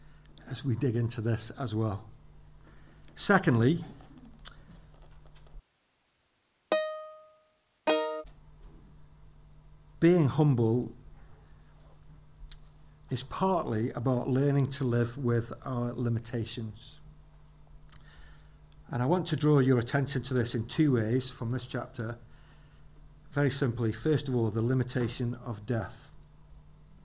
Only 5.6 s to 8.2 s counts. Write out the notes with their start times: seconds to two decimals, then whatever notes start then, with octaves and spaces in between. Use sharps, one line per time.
6.72 D#5
7.87 D#4 A#4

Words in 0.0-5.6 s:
as we dig into this as well. Secondly,